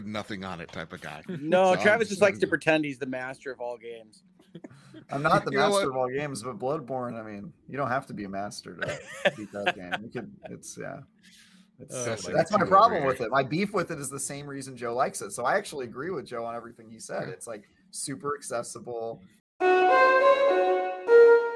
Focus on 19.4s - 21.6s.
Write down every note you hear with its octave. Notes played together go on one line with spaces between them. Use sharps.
F#4
C5
C#5
F#4
A#4